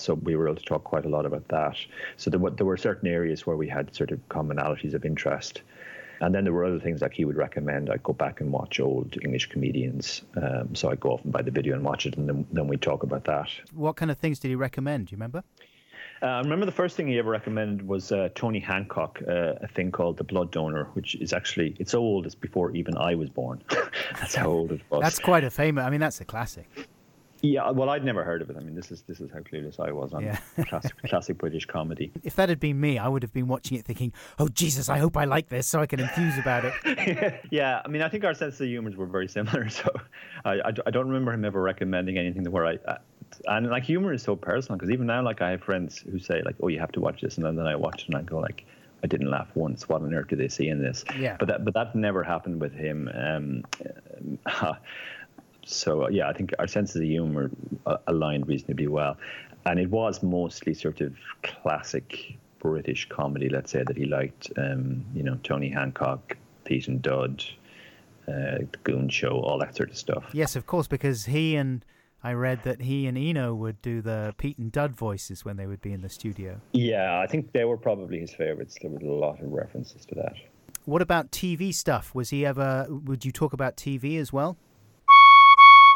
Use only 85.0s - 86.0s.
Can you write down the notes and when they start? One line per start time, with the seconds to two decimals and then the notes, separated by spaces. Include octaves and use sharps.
85.09 C#6
85.57 C#6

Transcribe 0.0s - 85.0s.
So we were able to talk quite a lot about that. So there were, there were certain areas where we had sort of commonalities of interest. And then there were other things like he would recommend. I'd go back and watch old English comedians. Um, so I'd go off and buy the video and watch it, and then, then we'd talk about that. What kind of things did he recommend? Do you remember? Uh, I remember the first thing he ever recommended was uh, Tony Hancock, uh, a thing called The Blood Donor, which is actually, it's so old, it's before even I was born. that's how old it was. That's quite a famous. I mean, that's a classic. Yeah, well, I'd never heard of it. I mean, this is this is how clueless I was on Yeah. classic, classic British comedy. If that had been me, I would have been watching it thinking, "Oh Jesus, I hope I like this, so I can enthuse about it." yeah, I mean, I think our sense of humors were very similar. So I, I, I don't remember him ever recommending anything to where I. Uh, and like humor is so personal because even now, like I have friends who say like, "Oh, you have to watch this," and then, then I watch it and I go like, "I didn't laugh once. What on earth do they see in this?" Yeah. But that but that never happened with him. Um, so uh, yeah, I think our senses of humor uh, aligned reasonably well, and it was mostly sort of classic British comedy. Let's say that he liked, um, you know, Tony Hancock, Pete and Dud, uh, The Goon Show, all that sort of stuff. yes, of course, because he and I read that he and Eno would do the Pete and Dud voices when they would be in the studio. Yeah, I think they were probably his favourites. There was a lot of references to that. What about TV stuff? Was he ever? Would you talk about TV as well?